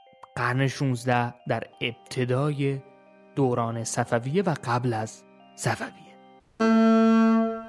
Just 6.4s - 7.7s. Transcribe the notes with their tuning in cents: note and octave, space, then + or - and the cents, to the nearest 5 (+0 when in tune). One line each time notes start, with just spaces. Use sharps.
A3 +35